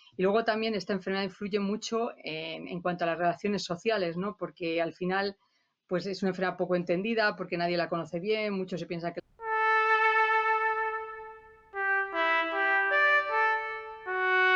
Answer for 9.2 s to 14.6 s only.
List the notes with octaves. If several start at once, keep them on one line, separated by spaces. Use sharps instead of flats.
A4
G4
E4
G4
D5
A4
F#4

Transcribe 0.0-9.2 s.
Y luego también esta enfermedad influye mucho en, cuanto a las relaciones sociales, ¿no? Porque al final pues es una enfermedad poco entendida porque nadie la conoce bien, muchos se piensan que